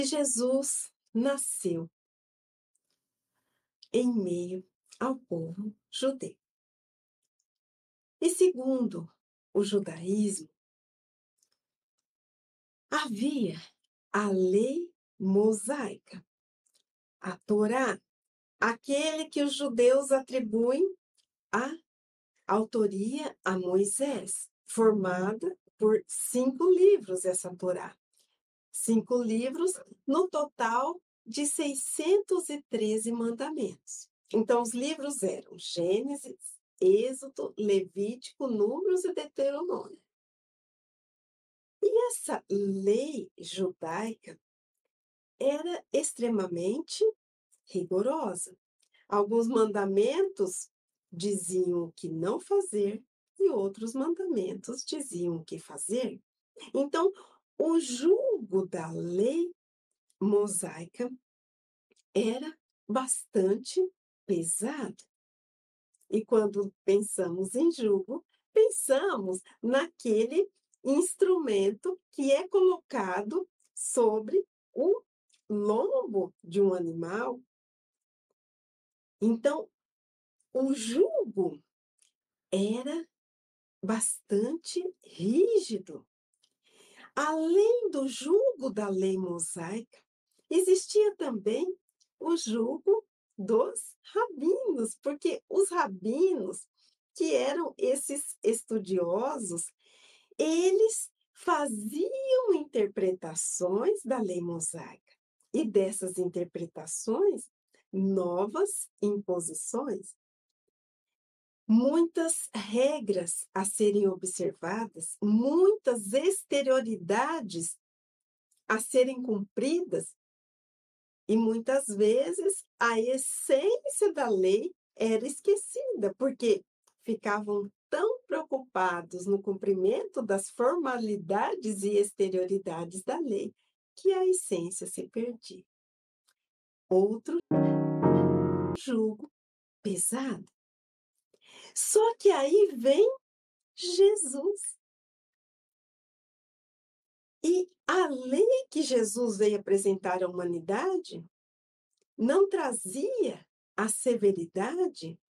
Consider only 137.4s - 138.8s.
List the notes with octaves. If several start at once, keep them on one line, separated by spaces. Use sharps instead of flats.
D#3 F#3 C#4
F#2 C#3 F3 A#3 D#4